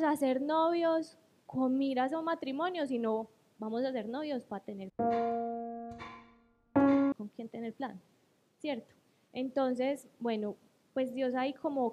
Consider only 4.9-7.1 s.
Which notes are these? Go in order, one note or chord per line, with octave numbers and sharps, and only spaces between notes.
A#3
C#4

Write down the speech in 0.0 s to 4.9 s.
a ser novios con miras a un matrimonio, sino vamos a ser novios para tener